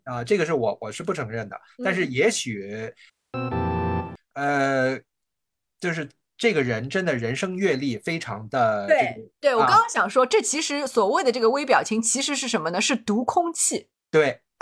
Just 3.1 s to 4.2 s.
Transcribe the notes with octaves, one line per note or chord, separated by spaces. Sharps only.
B2 C4 E6
F2 A#2 E3 G4 A5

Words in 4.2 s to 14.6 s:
呃，就是这个人真的人生阅历非常的这对个对，我啊刚刚想说，这其实所谓的这个微表情其实是什么呢？是读空气，对